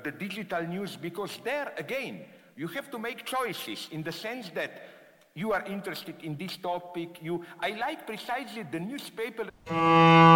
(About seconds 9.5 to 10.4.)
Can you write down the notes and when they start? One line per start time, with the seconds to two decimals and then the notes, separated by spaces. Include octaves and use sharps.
9.71 E3